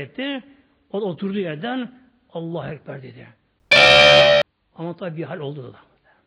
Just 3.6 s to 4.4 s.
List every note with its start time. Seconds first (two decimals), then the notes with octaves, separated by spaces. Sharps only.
3.72 D5 E5